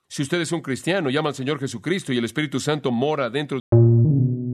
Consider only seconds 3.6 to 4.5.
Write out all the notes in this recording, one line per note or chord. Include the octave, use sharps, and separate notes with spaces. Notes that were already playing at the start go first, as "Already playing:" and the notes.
A#2
D#3
C#3
B2